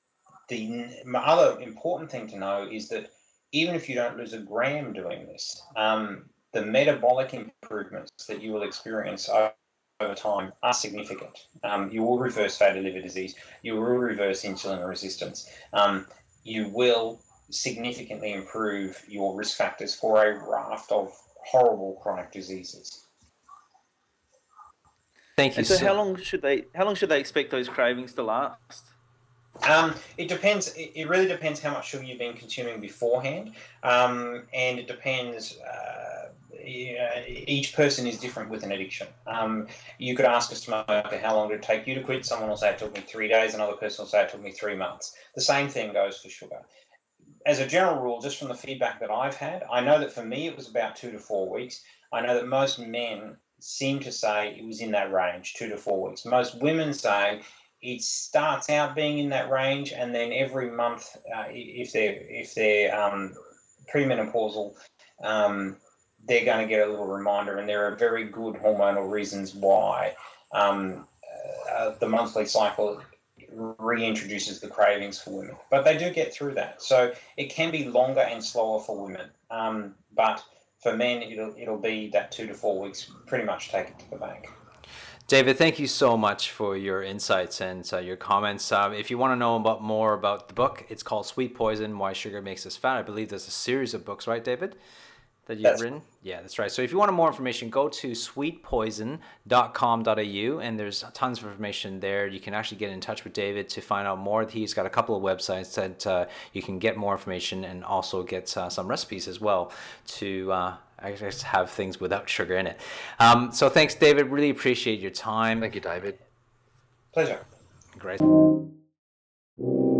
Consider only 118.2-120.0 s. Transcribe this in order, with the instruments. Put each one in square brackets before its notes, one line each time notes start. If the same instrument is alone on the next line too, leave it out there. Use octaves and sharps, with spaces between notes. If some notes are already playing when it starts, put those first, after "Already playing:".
Already playing: [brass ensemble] F#2 D#3 G3 C4 D#4
C2 B2 G3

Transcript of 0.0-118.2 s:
the other important thing to know is that even if you don't lose a gram doing this, um, the metabolic improvements that you will experience over time are significant. Um, you will reverse fatty liver disease. You will reverse insulin resistance. Um, you will significantly improve your risk factors for a raft of horrible chronic diseases. Thank you. And so, so, how long should they? How long should they expect those cravings to last? Um, it depends. It, really depends how much sugar you've been consuming beforehand, um, and it depends. Uh, each person is different with an addiction. Um, you could ask a smoker how long did it take you to quit. Someone will say it took me three days. Another person will say it took me three months. The same thing goes for sugar. As a general rule, just from the feedback that I've had, I know that for me it was about two to four weeks. I know that most men seem to say it was in that range, two to four weeks. Most women say it starts out being in that range, and then every month, uh, if they're if they're um, premenopausal, um, they're going to get a little reminder, and there are very good hormonal reasons why um, uh, the monthly cycle reintroduces the cravings for women. But they do get through that, so it can be longer and slower for women. Um, but for men, it'll it'll be that two to four weeks, pretty much take it to the bank. David, thank you so much for your insights and uh, your comments. Um, if you want to know about more about the book, it's called Sweet Poison: Why Sugar Makes Us Fat. I believe there's a series of books, right, David? That you've That's written? Yeah, that's right. So if you want more information, go to sweetpoison.com.au and there's tons of information there. You can actually get in touch with David to find out more. He's got a couple of websites that uh, you can get more information and also get uh, some recipes as well to uh, I guess have things without sugar in it. Um, so thanks, David. Really appreciate your time. Thank you, David. Pleasure. Great.